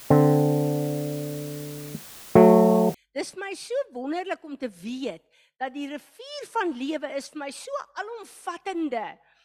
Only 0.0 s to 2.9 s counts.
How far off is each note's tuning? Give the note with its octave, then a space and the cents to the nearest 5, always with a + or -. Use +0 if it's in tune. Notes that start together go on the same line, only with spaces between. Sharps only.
D3 +0 C4 -5
F#3 -25 A3 +0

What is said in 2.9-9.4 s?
Dis vir my so wonderlik om te weet dat die rivier van lewe is vir my so alomvattende